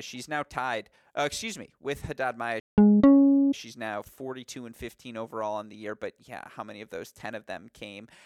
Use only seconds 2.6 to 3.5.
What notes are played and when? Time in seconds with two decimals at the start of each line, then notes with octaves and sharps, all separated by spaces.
2.78 G#3
3.03 C#4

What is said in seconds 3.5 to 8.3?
She's now 42 and 15 overall on the year. But, yeah, how many of those 10 of them came